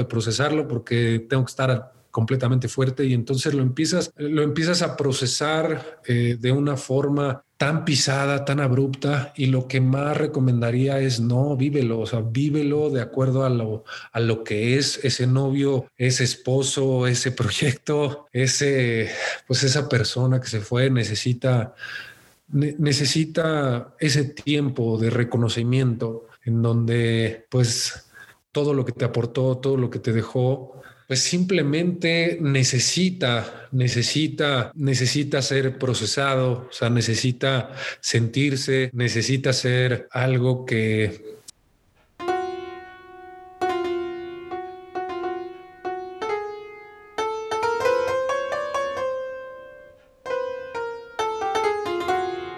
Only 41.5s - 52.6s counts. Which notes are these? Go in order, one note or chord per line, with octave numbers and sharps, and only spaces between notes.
F4
F#4
F#4
F4
F4
F#4
F#4
F4
F#4
F#4
A4
G#4
A4
A4
A#4
C5
B4
C5
C#5
D5
C#5
C5
C5
B4
A#4
A4
G4
A4
G#4
F4
F4
F#4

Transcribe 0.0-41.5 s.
de procesarlo porque tengo que estar completamente fuerte y entonces lo empiezas, lo empiezas a procesar eh, de una forma tan pisada, tan abrupta y lo que más recomendaría es no, vívelo, o sea, vívelo de acuerdo a lo, a lo que es ese novio, ese esposo, ese proyecto, ese, pues esa persona que se fue necesita, necesita ese tiempo de reconocimiento en donde pues todo lo que te aportó, todo lo que te dejó, pues simplemente necesita, necesita, necesita ser procesado, o sea, necesita sentirse, necesita ser algo que